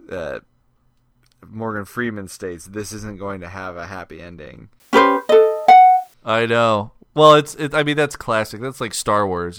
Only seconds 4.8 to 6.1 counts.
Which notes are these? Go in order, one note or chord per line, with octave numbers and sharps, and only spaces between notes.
C#4 G4 B4 C5
A4 D#5
F#5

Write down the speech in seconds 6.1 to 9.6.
I know. Well, it's it, I mean that's classic. That's like Star Wars.